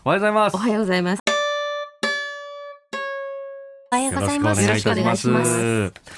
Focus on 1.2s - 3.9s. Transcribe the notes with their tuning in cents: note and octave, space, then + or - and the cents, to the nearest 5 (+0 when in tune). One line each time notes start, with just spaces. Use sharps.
D5 -5
D5 -35
C#5 -15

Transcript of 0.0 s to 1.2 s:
おはようございます。おはようございます。